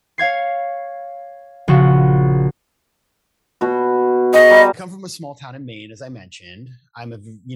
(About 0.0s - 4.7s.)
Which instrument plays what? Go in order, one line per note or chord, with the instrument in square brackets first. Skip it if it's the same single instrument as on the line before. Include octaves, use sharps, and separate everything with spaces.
[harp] C#5 F5 G#6 C7
A#1 C#3 F#4 E7
[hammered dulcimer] B2 F#4
[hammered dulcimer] G#4 C#6 [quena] D#5
[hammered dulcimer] G3 A#5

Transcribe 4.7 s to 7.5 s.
come from a small town in Maine, as I mentioned. I'm a, you